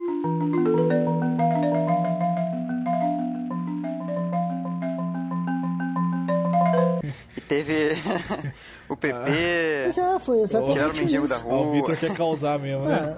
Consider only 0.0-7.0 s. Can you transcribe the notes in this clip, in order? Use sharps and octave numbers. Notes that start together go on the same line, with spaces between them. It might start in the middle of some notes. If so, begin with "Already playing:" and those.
Already playing: F4
D4
E3
D4
B3 F4
A4
E3 B4
B3 D5
E3
B3
E3 F5
D4 E5
D5
E3 E5
F3 F5
F3 E5
F3 F5
F3 E5
B3
B3
F3 F5
E5
D4 F5
B3
B3
F3
D4
C4 E5
F3
D5
F3
F3 F5
C4
F3
C4 E5
F3
C4
F3
C4
F3
C4
F3
C4
F3 D5
F3
F5
F3 E5
B4
F3 C5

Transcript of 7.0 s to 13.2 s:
e teve o PP. Mas é, foi exatamente Tiraram o mendigo isso. da o. Vitor quer causar mesmo, né?